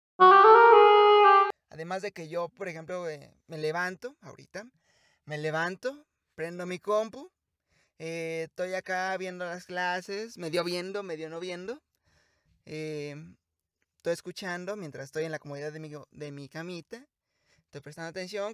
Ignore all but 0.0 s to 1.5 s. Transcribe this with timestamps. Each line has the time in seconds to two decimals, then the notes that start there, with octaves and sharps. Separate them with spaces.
0.21 F#4
0.32 G4
0.44 A4
0.55 A#4
0.73 G#4
1.24 G4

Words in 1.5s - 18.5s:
Además de que yo, por ejemplo, eh, me levanto ahorita, me levanto, prendo mi compu, eh, estoy acá viendo las clases, medio viendo, medio no viendo. estoy escuchando mientras estoy en la comodidad de mi, de mi camita. Estoy prestando atención.